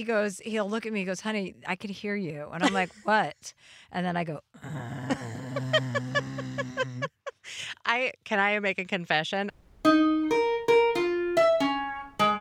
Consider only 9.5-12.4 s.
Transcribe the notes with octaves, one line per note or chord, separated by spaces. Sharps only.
D#4
A#4
A#4
F4
E5
C#4
G#3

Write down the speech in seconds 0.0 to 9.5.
he goes, he'll look at me, he goes, honey, I could hear you. And I'm like, what? And then I go, I can I make a confession?